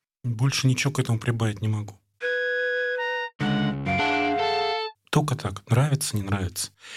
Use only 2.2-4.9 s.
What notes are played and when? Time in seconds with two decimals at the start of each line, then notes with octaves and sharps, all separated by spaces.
2.22 B4 G#6
2.97 A#5
3.41 C#2 D3 G#3 F#5
3.86 F#2 F5 D7
3.99 D4 G#4 E5 F#5 A5
4.39 A4 A5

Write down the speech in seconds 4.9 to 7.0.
Только так. Нравится, не нравится.